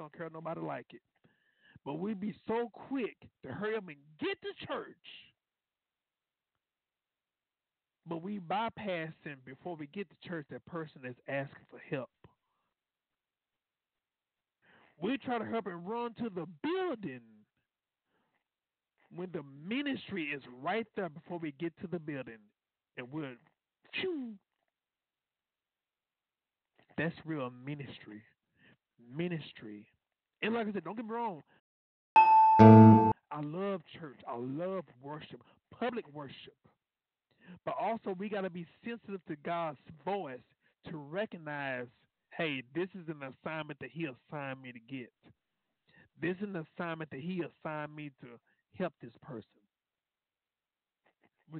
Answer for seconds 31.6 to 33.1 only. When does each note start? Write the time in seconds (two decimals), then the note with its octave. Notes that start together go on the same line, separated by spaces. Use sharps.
32.16 A5
32.59 A2 A3 A#3